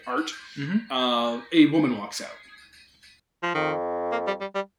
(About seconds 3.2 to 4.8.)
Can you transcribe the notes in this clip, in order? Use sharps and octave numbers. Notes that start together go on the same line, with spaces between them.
F3
F2 D#3
A#3
G3
G3
G3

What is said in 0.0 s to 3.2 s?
art, Mhm. uh, a woman walks out.